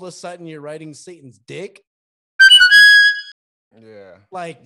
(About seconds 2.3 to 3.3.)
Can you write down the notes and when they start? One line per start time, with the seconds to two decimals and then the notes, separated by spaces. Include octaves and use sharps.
2.40 G6
2.50 F#7
2.60 F#6
2.70 G#6